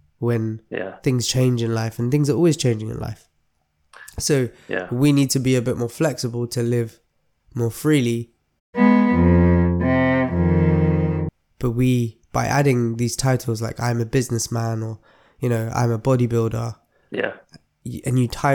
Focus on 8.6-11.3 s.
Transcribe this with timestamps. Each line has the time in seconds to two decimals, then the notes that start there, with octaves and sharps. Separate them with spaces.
8.76 G#3 B3
9.14 F2
9.81 C3
10.34 F2 D#3